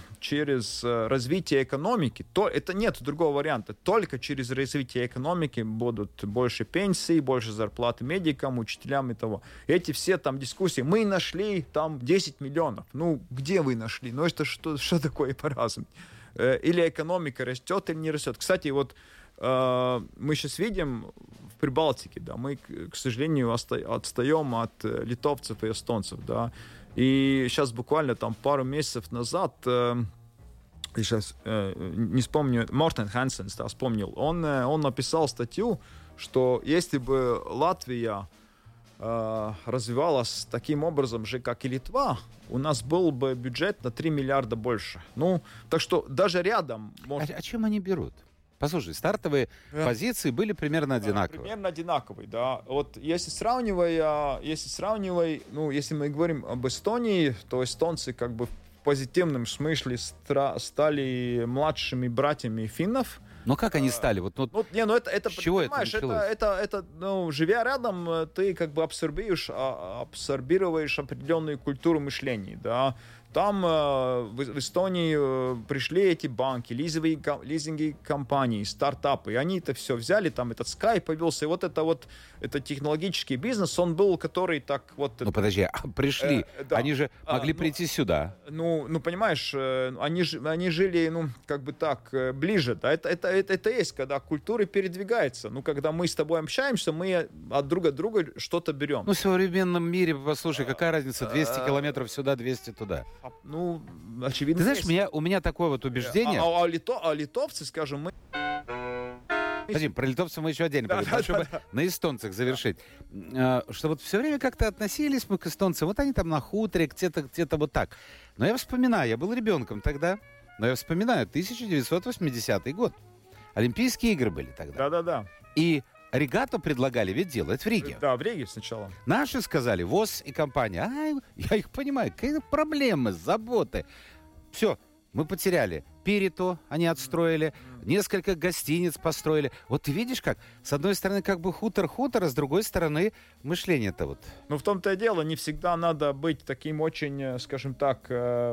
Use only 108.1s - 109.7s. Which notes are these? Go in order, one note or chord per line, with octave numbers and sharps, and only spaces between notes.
D3 C5 F#5
B2 B4
D#4 F4 G#4 E5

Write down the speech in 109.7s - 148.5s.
Подожди, про литовцев мы еще отдельно Да, поговорим, да, чтобы да, на эстонцах завершить. Э, Что вот все время как-то относились мы к эстонцам, вот они там на хуторе, где-то где вот так. Но я вспоминаю, я был ребенком тогда, но я вспоминаю, 1980 год. Олимпийские игры были тогда. Да-да-да. И регату предлагали ведь делать в Риге. Да, в Риге сначала. Наши сказали, ВОЗ и компания. Ай, я их понимаю, какие проблемы, заботы. Все, мы потеряли. Пирито они отстроили, несколько гостиниц построили. Вот ты видишь как? С одной стороны как бы хутор-хутор, а с другой стороны мышление-то вот. Ну, в том-то и дело, не всегда надо быть таким очень, э, скажем так, э,